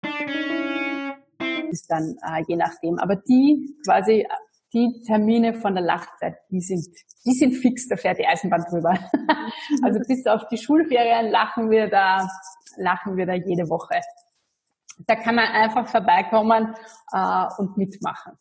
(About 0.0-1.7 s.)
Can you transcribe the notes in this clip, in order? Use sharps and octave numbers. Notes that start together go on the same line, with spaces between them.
D4 D#4
D4
C#4
D#4
E4
C4 E4
D#4